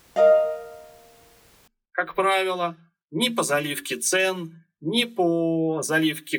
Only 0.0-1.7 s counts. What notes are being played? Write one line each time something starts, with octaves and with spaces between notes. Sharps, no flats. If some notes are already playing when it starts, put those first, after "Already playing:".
A#4 D#5 F5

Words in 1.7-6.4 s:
как правило, ни по заливке цен, ни по заливке